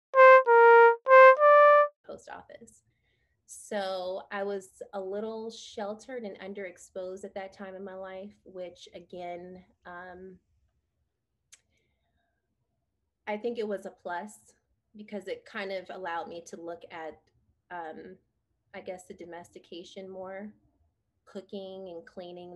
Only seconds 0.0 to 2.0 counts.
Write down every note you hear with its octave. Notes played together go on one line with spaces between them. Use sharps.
C5
A#4
C5
D5